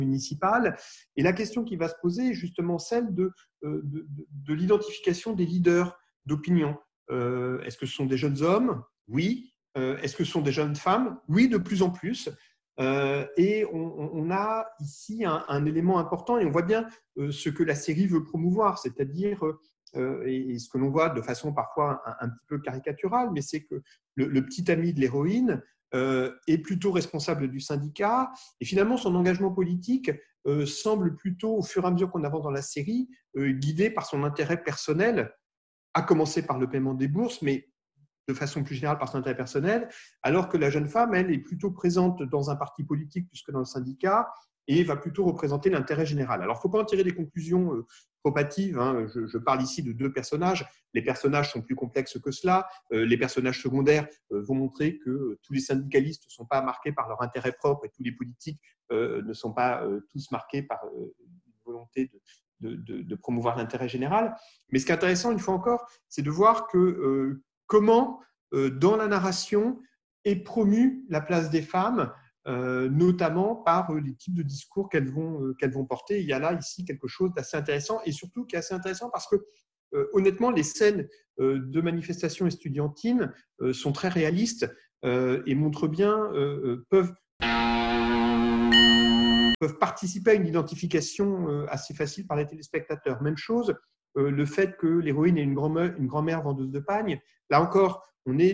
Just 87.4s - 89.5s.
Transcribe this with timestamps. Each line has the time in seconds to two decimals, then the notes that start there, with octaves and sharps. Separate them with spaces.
87.42 A#2
88.72 A#6 F#7